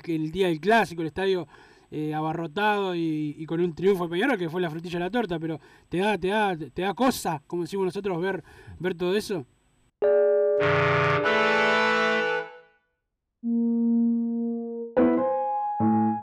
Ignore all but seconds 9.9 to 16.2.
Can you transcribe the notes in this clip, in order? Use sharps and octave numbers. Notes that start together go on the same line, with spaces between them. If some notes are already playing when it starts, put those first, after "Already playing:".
G#4 D5
G2 C3 D#3
E3 A3 A4 B4
A#3
B3 E4 B4
C5 G#5
A2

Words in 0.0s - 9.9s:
el día del clásico, el estadio eh, abarrotado y, y con un triunfo de Peñarol que fue la frutilla de la torta, pero te da te da te da cosa, como decimos nosotros, ver ver todo eso.